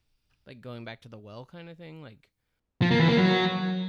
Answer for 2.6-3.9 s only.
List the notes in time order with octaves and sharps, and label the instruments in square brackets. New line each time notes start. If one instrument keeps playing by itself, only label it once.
[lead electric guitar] F3
A#3
E3
A#3
F#3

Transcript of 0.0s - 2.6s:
like going back to the well kind of thing like